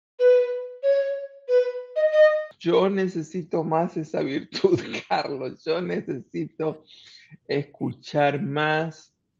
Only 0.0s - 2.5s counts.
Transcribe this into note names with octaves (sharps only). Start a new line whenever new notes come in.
B4
C#5
B4
D#5
D#5